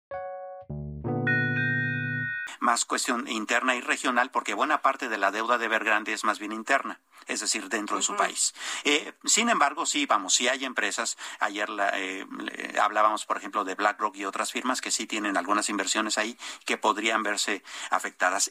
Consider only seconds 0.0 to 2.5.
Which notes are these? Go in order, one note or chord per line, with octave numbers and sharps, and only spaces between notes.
C#5 F#5
D2
A#2 D3 B3
F#6 A#6 D#7
G6 D#7